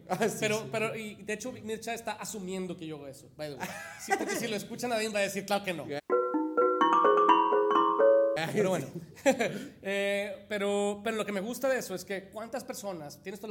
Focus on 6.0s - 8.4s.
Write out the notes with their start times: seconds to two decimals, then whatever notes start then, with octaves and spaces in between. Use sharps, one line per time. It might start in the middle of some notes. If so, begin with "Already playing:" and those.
6.10 F#4 B4
6.34 D#4
6.57 F#4 B4
6.81 E4 C#6
6.93 D6
7.04 G#4 C5 C#6
7.17 D6
7.28 E4 B5 C#6
7.52 G#4 C5
7.71 C#6
7.75 E4 C6 D6
7.99 A4 C#5